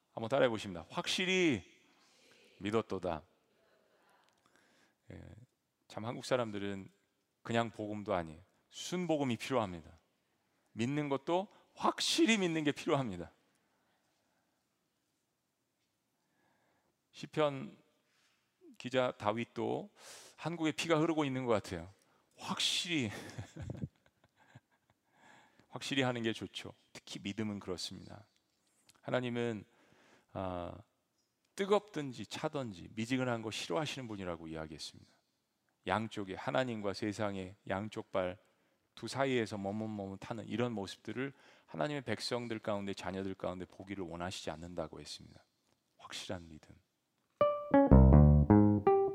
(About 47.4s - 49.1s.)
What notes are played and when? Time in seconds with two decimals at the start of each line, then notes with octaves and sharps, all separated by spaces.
47.41 D5
47.74 C#4
47.91 C2
48.13 D2
48.50 G#2
48.87 G4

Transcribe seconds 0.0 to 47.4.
한번 따라해 보십니다. 확실히 믿었도다. 예, 참 한국 사람들은 그냥 복음도 아니에요. 순복음이 필요합니다. 믿는 것도 확실히 믿는 게 필요합니다. 시편 기자 다윗도 한국에 피가 흐르고 있는 것 같아요. 확실히 확실히 하는 게 좋죠. 특히 믿음은 그렇습니다. 하나님은 아, 뜨겁든지 차든지 미지근한 거 싫어하시는 분이라고 이야기했습니다. 양쪽에 하나님과 세상의 양쪽 발 두 사이에서 머뭇머뭇 타는 이런 모습들을 하나님의 백성들 가운데 자녀들 가운데 보기를 원하시지 않는다고 했습니다. 확실한 믿음.